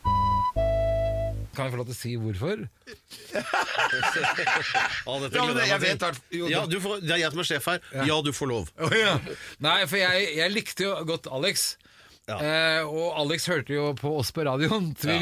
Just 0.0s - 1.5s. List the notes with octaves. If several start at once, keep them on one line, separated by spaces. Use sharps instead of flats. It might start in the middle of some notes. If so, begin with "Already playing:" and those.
D1 G2 B5
G#1 E5